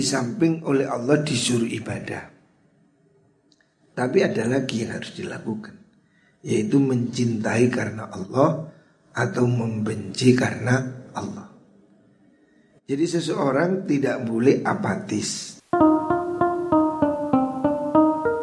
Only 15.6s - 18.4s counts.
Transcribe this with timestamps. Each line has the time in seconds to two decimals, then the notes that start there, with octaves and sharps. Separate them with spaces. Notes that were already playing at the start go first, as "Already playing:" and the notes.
15.73 F4
15.81 D#4
16.10 F4
16.41 F4
16.72 D#4
17.02 D4
17.33 C4
17.64 D4
17.95 D#4
18.25 A#4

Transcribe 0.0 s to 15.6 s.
samping oleh Allah disuruh ibadah. Tapi ada lagi yang harus dilakukan Yaitu mencintai karena Allah Atau membenci karena Allah Jadi seseorang tidak boleh apatis